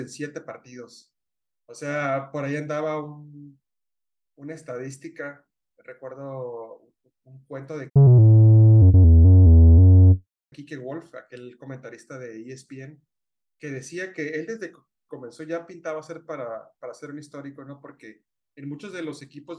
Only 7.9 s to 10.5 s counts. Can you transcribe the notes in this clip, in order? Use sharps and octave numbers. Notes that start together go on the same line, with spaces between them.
C#3
B2
A2
F#2
F#2
E2
F#2
E2
F#2